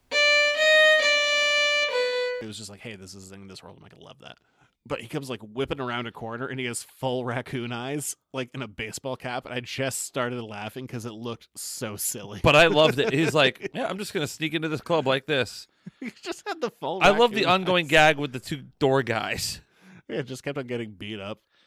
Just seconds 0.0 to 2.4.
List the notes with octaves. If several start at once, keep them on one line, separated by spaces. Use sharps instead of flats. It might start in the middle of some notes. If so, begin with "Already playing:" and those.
D5
D#5
D5
B4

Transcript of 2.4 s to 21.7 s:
It was just like, hey, this is in this world. I'm like, I love that. But he comes like whipping around a corner and he has full raccoon eyes, like in a baseball cap. And I just started laughing because it looked so silly. But I loved it. He's like, yeah, I'm just gonna sneak into this club like this. he just had the full. I love the ongoing eyes. gag with the two door guys. Yeah, just kept on getting beat up.